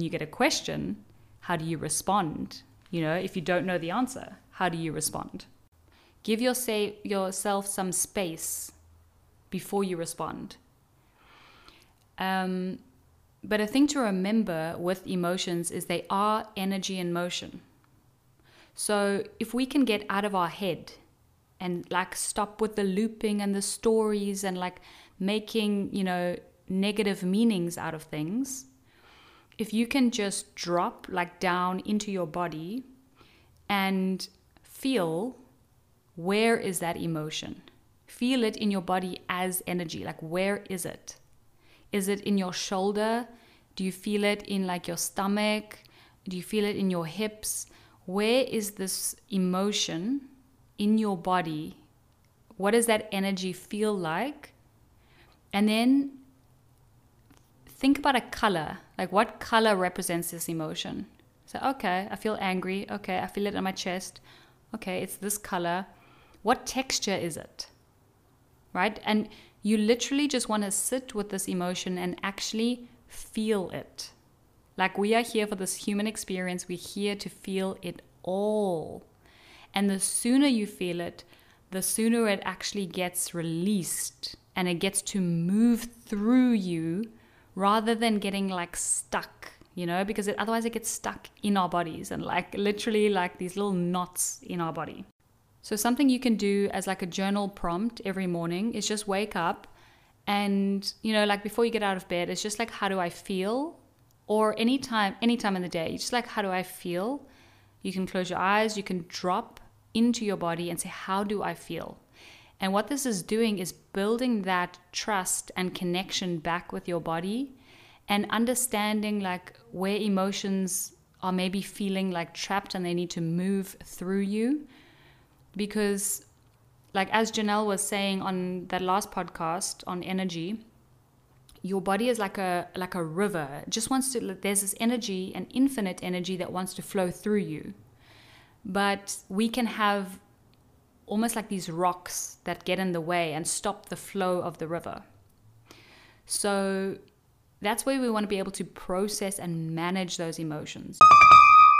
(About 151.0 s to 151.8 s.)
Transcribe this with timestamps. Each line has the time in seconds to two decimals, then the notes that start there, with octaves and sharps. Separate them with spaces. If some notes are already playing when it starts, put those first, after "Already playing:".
151.01 D#6
151.11 D6
151.21 D7
151.31 D#6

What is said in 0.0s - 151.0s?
you get a question, how do you respond? You know, if you don't know the answer, how do you respond? Give your say, yourself some space before you respond. Um, but a thing to remember with emotions is they are energy in motion. So if we can get out of our head and like stop with the looping and the stories and like making, you know, negative meanings out of things, if you can just drop like down into your body and feel where is that emotion? Feel it in your body as energy. Like, where is it? Is it in your shoulder? Do you feel it in like your stomach? Do you feel it in your hips? Where is this emotion in your body? What does that energy feel like? And then think about a color. Like, what color represents this emotion? So, okay, I feel angry. Okay, I feel it on my chest. Okay, it's this color. What texture is it? Right? And you literally just want to sit with this emotion and actually feel it. Like, we are here for this human experience, we're here to feel it all. And the sooner you feel it, the sooner it actually gets released and it gets to move through you rather than getting like stuck, you know, because it, otherwise it gets stuck in our bodies and like literally like these little knots in our body. So, something you can do as like a journal prompt every morning is just wake up and, you know, like before you get out of bed, it's just like, how do I feel? Or anytime, anytime in the day, just like, how do I feel? You can close your eyes, you can drop into your body and say, How do I feel? And what this is doing is building that trust and connection back with your body and understanding like where emotions are maybe feeling like trapped and they need to move through you. Because, like as Janelle was saying on that last podcast on energy, your body is like a like a river. It just wants to there's this energy, an infinite energy that wants to flow through you. But we can have almost like these rocks that get in the way and stop the flow of the river. So that's where we want to be able to process and manage those emotions.